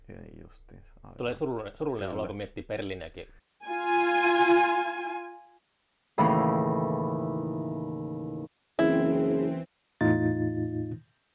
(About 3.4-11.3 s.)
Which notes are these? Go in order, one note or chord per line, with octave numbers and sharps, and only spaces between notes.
F4 G#5
D#2 A2 C#3 E3
F#1 E3 C4 E4 G#4
E2 A2 D#4 F4 A6